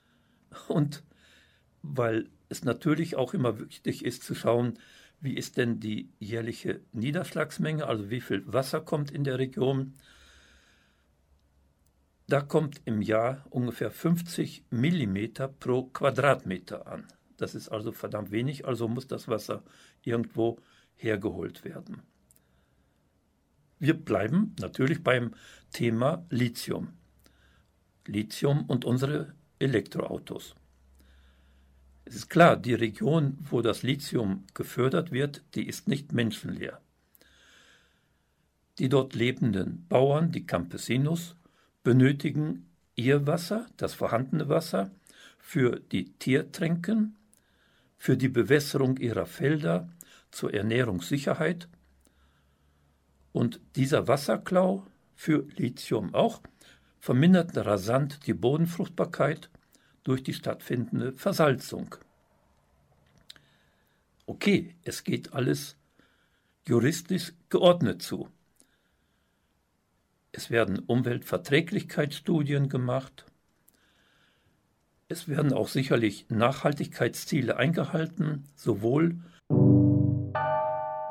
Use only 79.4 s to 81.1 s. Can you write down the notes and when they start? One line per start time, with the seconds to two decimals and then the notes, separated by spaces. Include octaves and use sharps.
79.50 G2 B2 D3
80.35 D#5 G5 A5 D6 F#6